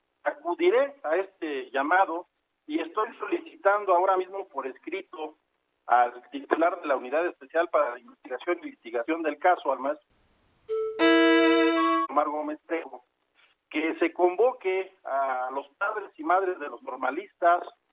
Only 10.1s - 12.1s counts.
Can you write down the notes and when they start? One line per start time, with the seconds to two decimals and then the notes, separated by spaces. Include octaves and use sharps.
10.69 A4
11.00 E4 A#4
11.76 C#6